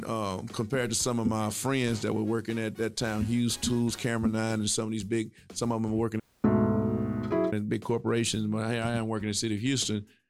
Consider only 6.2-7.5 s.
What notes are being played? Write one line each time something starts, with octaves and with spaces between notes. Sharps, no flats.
D2 G#2 B2 A3
F#3 E4 G#4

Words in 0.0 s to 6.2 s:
um, compared to some of my friends that were working at that time, Hughes Tools, Cameron Iron, and some of these big, some of them working